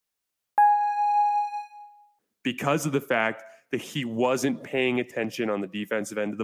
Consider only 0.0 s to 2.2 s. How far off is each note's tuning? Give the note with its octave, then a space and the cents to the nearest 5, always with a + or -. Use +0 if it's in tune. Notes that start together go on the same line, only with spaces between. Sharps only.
G#5 -5